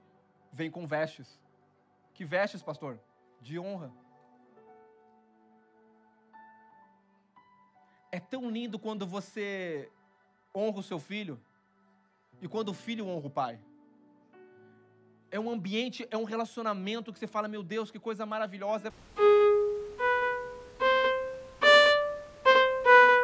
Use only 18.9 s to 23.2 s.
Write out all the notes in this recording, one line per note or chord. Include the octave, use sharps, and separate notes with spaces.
G#4
B4
C5
D5
C5
B4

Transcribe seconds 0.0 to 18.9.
Vem com vestes. Que vestes, pastor? De honra. É tão lindo quando você honra o seu filho e quando o filho honra o pai. É um ambiente, é um relacionamento que você fala, meu Deus, que coisa maravilhosa é